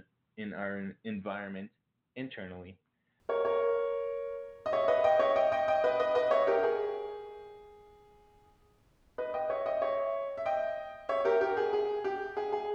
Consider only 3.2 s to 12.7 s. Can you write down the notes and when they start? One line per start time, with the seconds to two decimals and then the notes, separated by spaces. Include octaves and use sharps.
3.29 A#4 C#5
3.45 A#4 C#5
4.66 D#5
4.72 C#5 E5
4.88 B4 D#5
5.04 D#5 G5
5.19 C#5 E5
5.36 D#5 G5
5.52 D#5 G5
5.68 D#5 G5
5.84 B4 D#5
6.00 B4 D#5
6.15 B4 D#5
6.31 C#5 E5
6.47 G4 A#4
6.59 A#4
6.63 G#4
9.18 B4 D#5
9.34 D#5 G5
9.50 C#5 E5
9.66 D#5 G5
9.81 C#5 E5
10.37 E5
10.46 D#5 G5
11.09 C#5 E5
11.25 G4 A#4
11.41 G4 A#4
11.57 G#4
11.73 G#4
12.04 G4
12.37 G#4
12.52 G#4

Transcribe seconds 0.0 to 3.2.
in our environment internally.